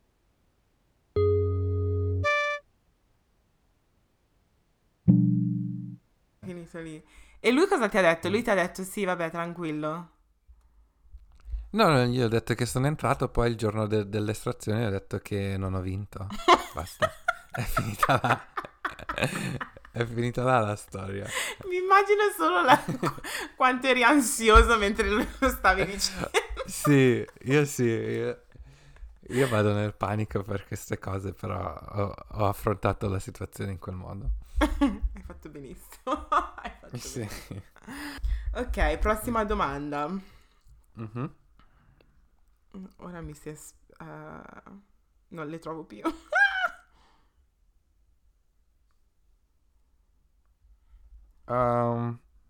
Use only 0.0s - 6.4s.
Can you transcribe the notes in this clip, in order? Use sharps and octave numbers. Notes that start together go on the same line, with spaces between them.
F#2 G#4
D5
B2 F3 G3 D4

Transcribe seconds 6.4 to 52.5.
Finito lì. E lui cosa ti ha detto? Lui ti ha detto sì, vabbè, tranquillo. No, no, io ho detto che sono entrato, poi il giorno de- dell'estrazione ho detto che non ho vinto. Basta. È finita là. È finita là la storia. Mi immagino solo la- qu- quanto eri ansioso mentre lui lo stavi dicendo. Sì, io sì. Io, io vado nel panico per queste cose, però ho, ho affrontato la situazione in quel modo. Hai fatto benissimo. Hai fatto Sì. benissimo. Ok, prossima domanda. Mhm. Ora mi si è... eh, non le trovo più. Um,